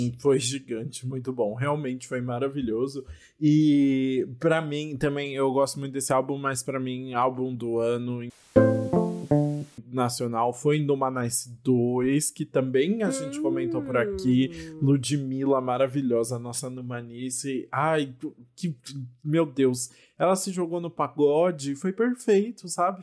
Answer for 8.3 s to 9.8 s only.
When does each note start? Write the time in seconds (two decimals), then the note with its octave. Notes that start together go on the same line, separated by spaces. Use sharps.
8.56 A2 C4 C5
8.93 F3 A3
9.31 D3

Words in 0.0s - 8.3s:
Hum, foi gigante, muito bom. Realmente foi maravilhoso. E para mim também, eu gosto muito desse álbum, mas para mim, álbum do ano